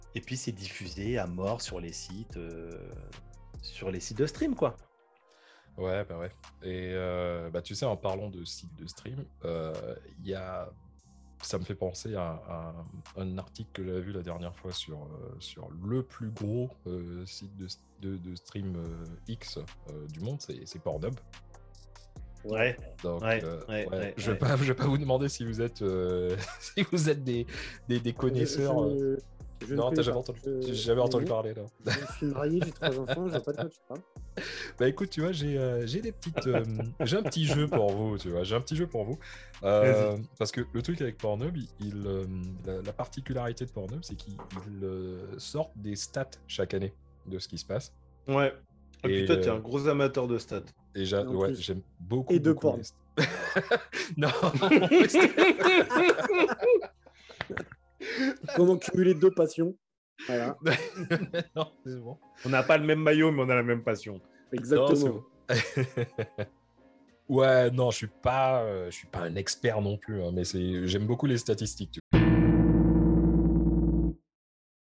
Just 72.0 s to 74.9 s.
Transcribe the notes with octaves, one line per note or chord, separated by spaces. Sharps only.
A#1 A2 D#3 E3